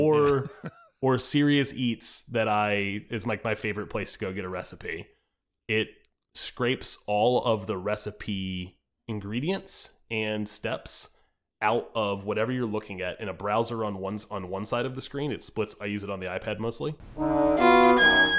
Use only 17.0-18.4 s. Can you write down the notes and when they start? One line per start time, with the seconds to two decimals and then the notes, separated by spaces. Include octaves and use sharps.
17.19 D3 D#4
17.59 B3 F4 F#4
18.00 F#2 D#3 F#3 G#6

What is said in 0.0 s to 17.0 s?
or or Serious Eats that I is like my favorite place to go get a recipe. It scrapes all of the recipe ingredients and steps out of whatever you're looking at in a browser on one on one side of the screen. It splits. I use it on the iPad mostly.